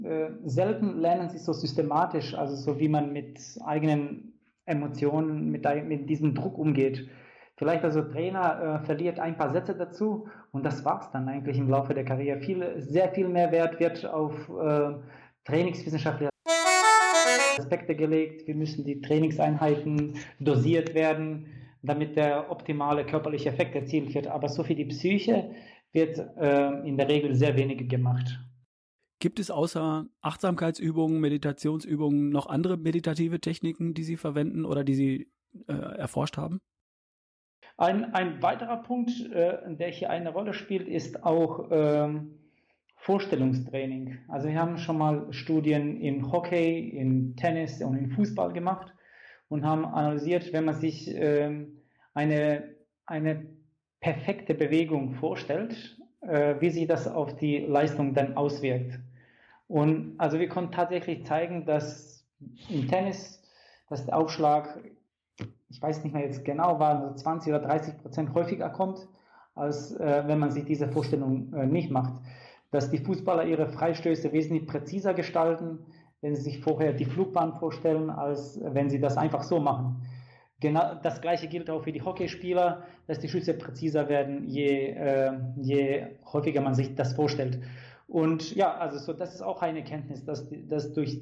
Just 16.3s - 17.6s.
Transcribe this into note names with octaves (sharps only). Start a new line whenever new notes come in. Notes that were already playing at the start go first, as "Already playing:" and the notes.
E4
F#4
A4
F#4
E4
B3
C#4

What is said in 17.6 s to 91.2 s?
Aspekte gelegt. Wir müssen die Trainingseinheiten dosiert werden, damit der optimale körperliche Effekt erzielt wird. Aber so für die Psyche wird äh, in der Regel sehr wenig gemacht. Gibt es außer Achtsamkeitsübungen, Meditationsübungen noch andere meditative Techniken, die Sie verwenden oder die Sie äh, erforscht haben? Ein, ein weiterer Punkt, äh, der hier eine Rolle spielt, ist auch ähm, Vorstellungstraining. Also wir haben schon mal Studien in Hockey, in Tennis und in Fußball gemacht und haben analysiert, wenn man sich ähm, eine, eine perfekte Bewegung vorstellt, äh, wie sich das auf die Leistung dann auswirkt. Und also wir konnten tatsächlich zeigen, dass im Tennis, dass der Aufschlag ich weiß nicht mehr jetzt genau, war 20 oder 30 Prozent häufiger kommt, als äh, wenn man sich diese Vorstellung äh, nicht macht. Dass die Fußballer ihre Freistöße wesentlich präziser gestalten, wenn sie sich vorher die Flugbahn vorstellen, als wenn sie das einfach so machen. Genau das gleiche gilt auch für die Hockeyspieler, dass die Schüsse präziser werden, je, äh, je häufiger man sich das vorstellt. Und ja, also so, das ist auch eine Kenntnis, dass, dass durch